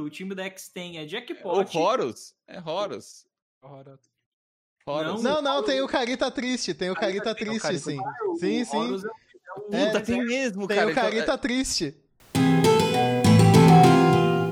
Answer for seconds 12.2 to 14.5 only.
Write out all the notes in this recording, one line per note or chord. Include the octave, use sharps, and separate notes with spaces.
C3 E3 G#4
A#2 A4
B4
B2
A2 E3 B4
G4
C3 E3 A4
F#4
C3 E3 F4
A#2